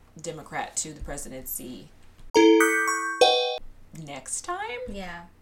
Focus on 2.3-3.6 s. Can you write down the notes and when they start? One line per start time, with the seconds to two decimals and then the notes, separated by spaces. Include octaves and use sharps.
2.35 E4 A4 A#5
2.60 D6 D#6 F#6 G6 B6 C#7
2.88 C#6 G6
3.21 B4 D#5 F#5 G5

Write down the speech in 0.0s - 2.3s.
Democrat to the presidency